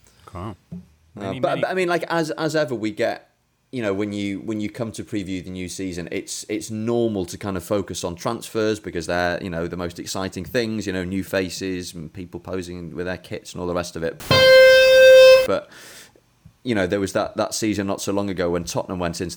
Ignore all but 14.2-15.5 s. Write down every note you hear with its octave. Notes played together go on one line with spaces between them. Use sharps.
C5